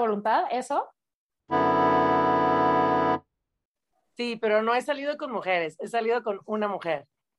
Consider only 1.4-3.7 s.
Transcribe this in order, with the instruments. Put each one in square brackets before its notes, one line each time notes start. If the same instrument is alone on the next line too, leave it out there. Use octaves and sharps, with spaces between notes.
[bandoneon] F#2 D3 B3 E4